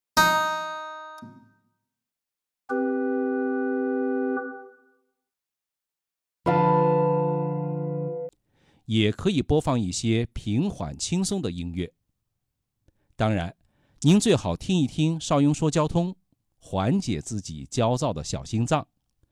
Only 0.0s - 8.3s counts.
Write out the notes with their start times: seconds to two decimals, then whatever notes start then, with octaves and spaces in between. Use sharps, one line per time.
0.17 D#4
2.70 C4 G4 B4
6.46 D3 F3 B4 F5 A5